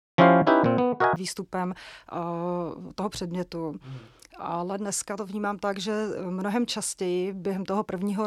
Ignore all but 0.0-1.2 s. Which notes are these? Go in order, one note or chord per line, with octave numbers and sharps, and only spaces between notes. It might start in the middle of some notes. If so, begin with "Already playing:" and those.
F3 C#4 E4 G4 C5 F5
C#4 D#4 E4 G4 B4
A#2 C4
B3
F#4 A#4 D#5 E5 G#5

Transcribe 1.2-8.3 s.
výstupem toho předmětu. Hmm. Ale dneska to vnímám tak, že mnohem častěji během toho prvního